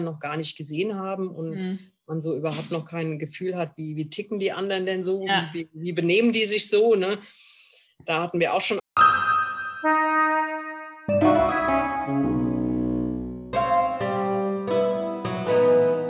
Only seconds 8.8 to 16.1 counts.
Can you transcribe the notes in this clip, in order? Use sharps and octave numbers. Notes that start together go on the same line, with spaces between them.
D#6 E6 G6
D#4
G#2 D5 E7
F3 D#4 F#4 E5
C#2 E4 E5
D#6 G#6 B6
C#4
C#3
B1
C4 C#5 F5
G3
B3 E4
F#3
E3 B3 D#4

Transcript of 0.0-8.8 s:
noch gar nicht gesehen haben und mhm. man so überhaupt noch kein Gefühl hat, wie, wie ticken die anderen denn so, ja. wie, wie benehmen die sich so. Ne? Da hatten wir auch schon